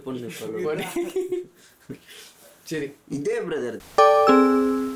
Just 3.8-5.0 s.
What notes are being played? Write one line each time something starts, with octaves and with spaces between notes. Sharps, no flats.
A4 D5 G5 D6
C4 G#4 E6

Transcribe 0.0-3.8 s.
பொண்ணு follow. சரி. இதே பிரதர்